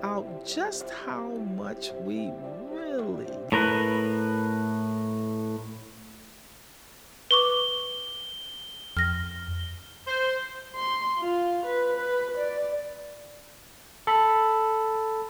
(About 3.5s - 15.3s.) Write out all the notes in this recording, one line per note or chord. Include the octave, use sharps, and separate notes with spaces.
A2 A#4 B4
B4 C#6 D6 G7
F2 F6 A#6
C5
C6
F4
B4
B4
D5
A4 B5